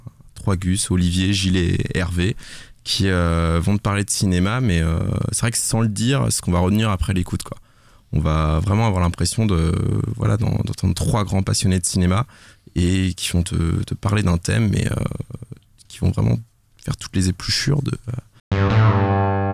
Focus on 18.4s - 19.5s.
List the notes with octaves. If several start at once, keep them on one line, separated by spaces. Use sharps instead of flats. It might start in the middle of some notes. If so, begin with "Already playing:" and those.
G2
A2
G2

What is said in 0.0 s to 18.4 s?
trois Gus, Olivier, Gilles et Hervé, qui euh, vont te parler de cinéma, mais euh, c'est vrai que sans le dire, ce qu'on va retenir après l'écoute, quoi. On va vraiment avoir l'impression de voilà d'en- d'entendre trois grands passionnés de cinéma et qui vont te, te parler d'un thème, mais qui vont vraiment faire toutes les épluchures de,